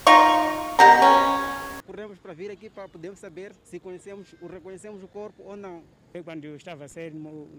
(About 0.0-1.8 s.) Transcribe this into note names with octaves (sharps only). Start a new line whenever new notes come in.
D#4 F4 F5 C#6
B2 G4 A#5
C#4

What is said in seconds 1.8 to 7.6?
corremos para vir aqui para poder saber se conhecemos, o reconhecemos o corpo ou não. Eu, quando eu estava a sair no meu,